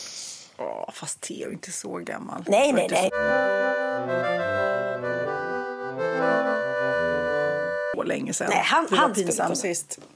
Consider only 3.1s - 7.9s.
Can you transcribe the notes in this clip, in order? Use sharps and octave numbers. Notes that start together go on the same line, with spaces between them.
D2 B4 D5
C4
G3
C4
C4
B2
F3 C5 E5
F3 D5 F5
G2 C5 E5
G3
B2
B2
F2 B4 D5
D3
G4 B4
F2
B3
B3
C3
E3 A4 C5
C4
B4 D5
A3
A3 B4 D5
C3
C3
E2
D3
D3
F2
F2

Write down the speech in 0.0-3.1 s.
Åh, fast Theo är inte så gammal. Nej, nej, inte nej.